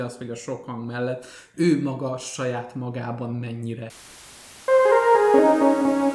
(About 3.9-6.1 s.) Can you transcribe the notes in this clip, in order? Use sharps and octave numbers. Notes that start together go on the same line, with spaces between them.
C5
G#4
A#4
G#4
C#4
D#4
C#4
C#4